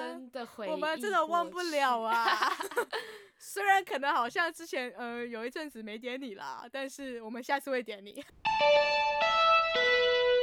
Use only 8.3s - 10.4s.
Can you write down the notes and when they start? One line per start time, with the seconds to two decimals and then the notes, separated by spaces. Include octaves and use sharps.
8.47 A5
8.61 D5
8.77 A5
9.22 E5
9.76 B4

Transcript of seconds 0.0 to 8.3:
真的回忆，我们真的忘不了啊。虽然可能好像之前呃有一阵子没点你啦，但是我们下次会点你。